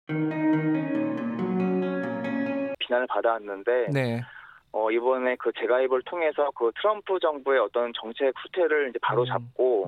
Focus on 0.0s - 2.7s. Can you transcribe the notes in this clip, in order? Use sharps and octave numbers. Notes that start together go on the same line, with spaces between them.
D#3
D#4
D#3
C#4
A#2
A#2
F#3
C#4
C#4
A#2
C#4
C#4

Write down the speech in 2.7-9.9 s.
비난을 받아왔는데, 네. 어 이번에 그 재가입을 통해서 그 트럼프 정부의 어떤 정책 후퇴를 이제 바로 음, 잡고